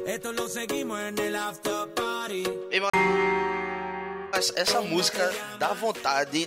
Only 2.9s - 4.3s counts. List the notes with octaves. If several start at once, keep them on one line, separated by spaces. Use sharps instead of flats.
D#2 F#3 G4 A#5 C7 D#7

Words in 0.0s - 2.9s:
Esto lo seguimos en el after party. Irmão,